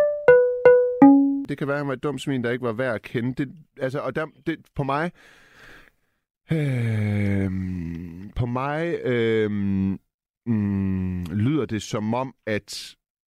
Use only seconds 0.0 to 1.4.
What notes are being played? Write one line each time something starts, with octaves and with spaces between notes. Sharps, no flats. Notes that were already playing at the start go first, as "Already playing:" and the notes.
Already playing: D5
B4
B4
C#4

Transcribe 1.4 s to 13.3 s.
Det kan være, at han var et dumt svin, der ikke var værd at kende. Det, altså, og der, det, på mig... Øh, på mig øh, mm, lyder det som om, at